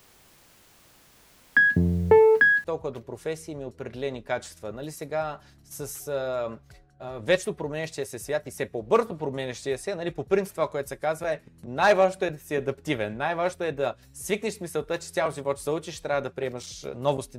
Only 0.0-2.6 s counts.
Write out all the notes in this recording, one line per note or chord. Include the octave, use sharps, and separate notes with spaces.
G#6
F2
A4
G#6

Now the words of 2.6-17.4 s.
толкова до професии, ми определени качества. Нали сега с а, вечно променящия се свят и все по-бързо променящия се, нали, по принцип това, което се казва е най-важното е да си адаптивен, най-важното е да свикнеш с мисълта, че цял живот ще се учиш, трябва да приемаш новости